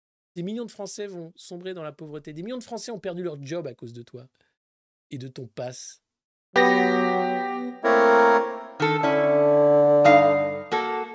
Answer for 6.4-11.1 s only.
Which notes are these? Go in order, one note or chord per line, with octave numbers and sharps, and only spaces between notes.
F#3 B3 G4 A#6
A3 A#3 C4 E4 A#4 C#5
D#3 A4
D3 C#4 E4
G2 D#4 F5
A#3 F#4 A4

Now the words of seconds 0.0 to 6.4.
Des millions de Français vont sombrer dans la pauvreté. Des millions de Français ont perdu leur job à cause de toi et de ton passe,